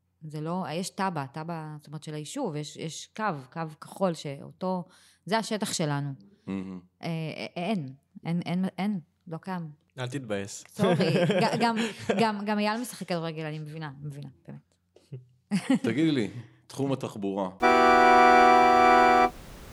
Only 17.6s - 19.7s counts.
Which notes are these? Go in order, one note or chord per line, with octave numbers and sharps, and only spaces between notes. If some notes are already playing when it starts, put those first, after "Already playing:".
B3 E4 F#4 G4 D6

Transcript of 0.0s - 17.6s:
זה לא, יש תב"ע, תב"ע, זאת אומרת של היישוב, יש, יש קו, קו כחול, שאותו, זה השטח שלנו. אה, אה, אין, אין, אין, אין, לא קיים. אל תתבאס. סורי, גם, גם, גם אייל משחק כדורגל, אני מבינה, מבינה, באמת. תגידי לי, תחום התחבורה